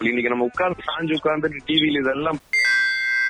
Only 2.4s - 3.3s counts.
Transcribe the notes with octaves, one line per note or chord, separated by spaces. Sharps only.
C7
B6
G6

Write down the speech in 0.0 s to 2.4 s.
இன்னைக்கு நம்ம உட்கார்ந்து சாஞ்சு உட்கார்ந்து டிவில இதெல்லாம்